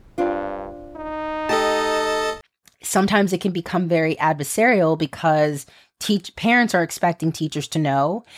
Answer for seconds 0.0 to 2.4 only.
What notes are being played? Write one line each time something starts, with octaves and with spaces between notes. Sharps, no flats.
G2 C4 D4 F4
D#4
A3 G4 A4 D#5 A5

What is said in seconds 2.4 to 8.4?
sometimes it can become very adversarial because teach parents are expecting teachers to know.